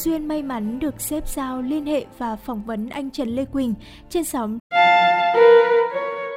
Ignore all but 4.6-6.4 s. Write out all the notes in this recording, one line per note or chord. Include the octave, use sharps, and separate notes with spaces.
F5 A5
A#4 B4
C#5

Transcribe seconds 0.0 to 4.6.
duyên may mắn được xếp giao liên hệ và phỏng vấn anh Trần Lê Quỳnh trên sóng